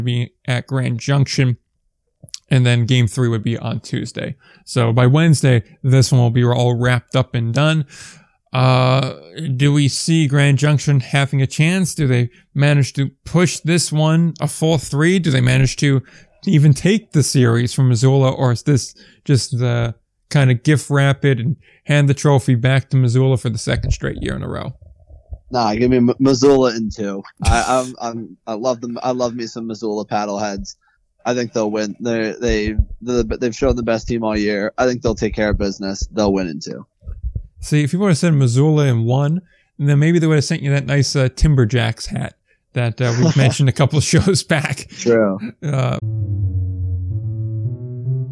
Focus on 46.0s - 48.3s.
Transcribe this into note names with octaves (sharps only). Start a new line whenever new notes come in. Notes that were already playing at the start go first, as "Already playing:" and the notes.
A2
G2
F#2
F#2
A2
A2
B2
C3